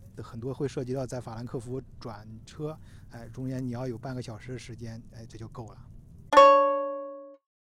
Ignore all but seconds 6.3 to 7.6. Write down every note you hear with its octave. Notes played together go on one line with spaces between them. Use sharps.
D4 C#5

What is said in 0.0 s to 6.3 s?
很多会涉及到在法兰克福转车，哎，中间你要有半个小时的时间，哎，这就够了。